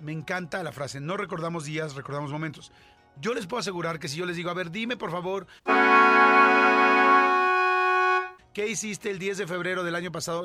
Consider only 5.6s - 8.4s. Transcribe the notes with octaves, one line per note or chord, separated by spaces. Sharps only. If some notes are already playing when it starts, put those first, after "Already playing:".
A3 B3 C#4 F#4 G#5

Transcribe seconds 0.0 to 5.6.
Me encanta la frase, no recordamos días, recordamos momentos. Yo les puedo asegurar que si yo les digo, a ver, dime por favor,